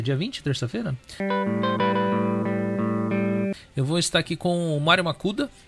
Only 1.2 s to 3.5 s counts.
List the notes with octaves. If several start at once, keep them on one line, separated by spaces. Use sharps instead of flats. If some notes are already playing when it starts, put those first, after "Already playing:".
Already playing: G3
B4
A2
C5
G3 B4
B4
A2
G3
A2
G3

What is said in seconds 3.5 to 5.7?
Eu vou estar aqui com o Mário Macuda,